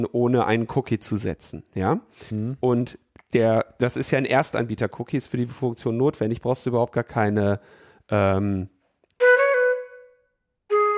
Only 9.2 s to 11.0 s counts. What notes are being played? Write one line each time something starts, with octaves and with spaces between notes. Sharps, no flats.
B4
C#5
B4
G#4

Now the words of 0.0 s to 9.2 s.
ohne einen Cookie zu setzen, ja. Mhm. Und der, das ist ja ein Erstanbieter-Cookie, ist für die Funktion notwendig, brauchst du überhaupt gar keine, ähm,